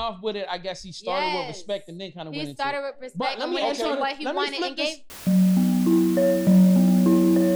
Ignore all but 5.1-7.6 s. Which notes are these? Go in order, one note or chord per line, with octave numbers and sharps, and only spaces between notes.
F#3
B3
E4
C#5
F#3
B3
E4
C#5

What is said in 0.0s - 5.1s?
off with it, I guess he started with respect and then kind of went he into started it. with But respect let me went ask you- what he wanted flip and this- gave.